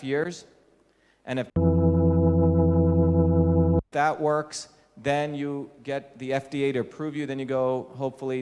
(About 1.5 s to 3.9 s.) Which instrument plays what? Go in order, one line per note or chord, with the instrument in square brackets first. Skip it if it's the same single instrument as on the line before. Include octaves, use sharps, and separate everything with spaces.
[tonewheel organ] F2 E3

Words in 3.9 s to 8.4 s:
that works, then you get the FDA to approve you. Then you go, hopefully,